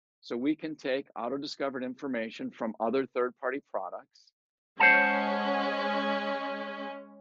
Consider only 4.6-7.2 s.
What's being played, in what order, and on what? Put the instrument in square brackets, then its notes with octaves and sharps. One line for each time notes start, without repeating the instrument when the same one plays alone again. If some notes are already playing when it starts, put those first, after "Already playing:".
[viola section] G#3 C#4 [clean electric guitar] C5 F#5 A5